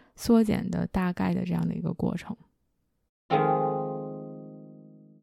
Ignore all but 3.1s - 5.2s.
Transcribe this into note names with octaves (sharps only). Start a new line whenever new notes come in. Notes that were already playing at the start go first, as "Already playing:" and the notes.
D#3 F3 G#3 A3 C4 F4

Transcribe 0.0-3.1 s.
缩减的大概的这样的一个过程。